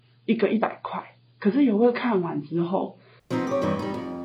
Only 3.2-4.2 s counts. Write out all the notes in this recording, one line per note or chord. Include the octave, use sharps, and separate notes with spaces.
F3 B3 C4 D4 D#4
G4 C#5
E2 G2 E3 D#4
G3 D#4
F2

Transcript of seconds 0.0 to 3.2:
一个一百块，可是游客看完之后